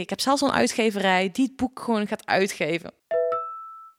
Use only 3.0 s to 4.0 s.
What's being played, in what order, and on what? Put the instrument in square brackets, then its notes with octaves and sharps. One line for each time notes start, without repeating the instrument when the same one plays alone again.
[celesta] B4 E5
E6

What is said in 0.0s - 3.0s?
Ik heb zelfs een uitgeverij die het boek gewoon gaat uitgeven.